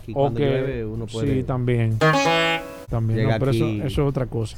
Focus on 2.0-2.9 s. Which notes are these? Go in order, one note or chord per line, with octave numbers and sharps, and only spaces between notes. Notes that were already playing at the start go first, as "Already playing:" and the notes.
D#3
C#4
E3